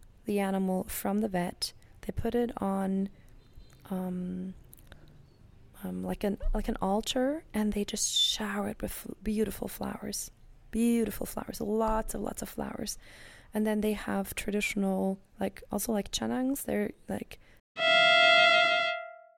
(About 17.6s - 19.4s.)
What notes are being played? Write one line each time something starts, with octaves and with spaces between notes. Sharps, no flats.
E5 F5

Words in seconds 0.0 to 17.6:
the animal from the vet, they put it on um, um, like an like an altar, and they just shower it with beautiful flowers, beautiful flowers, lots of lots of flowers. And then they have traditional like also like canangs they're like